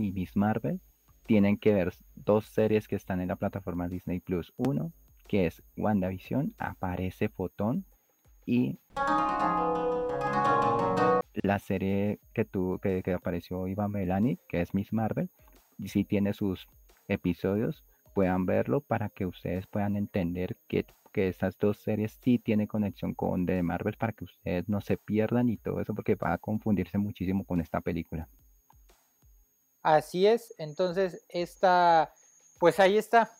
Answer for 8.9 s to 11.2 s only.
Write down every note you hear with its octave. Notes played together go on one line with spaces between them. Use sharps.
C#4
D#4
F4
F#4
F3 F4 G#4
B3
B3
B3
C#3
G#4
G#3
F#4
A#2 C#4 F4
A#2
F#3
B2 D#4 F#4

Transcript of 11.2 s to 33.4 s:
la serie que, tuvo, que, que apareció Iván Melani, que es Miss Marvel, sí tiene sus episodios, puedan verlo para que ustedes puedan entender que, que estas dos series sí tienen conexión con The Marvel para que ustedes no se pierdan y todo eso porque va a confundirse muchísimo con esta película. Así es, entonces esta, pues ahí está,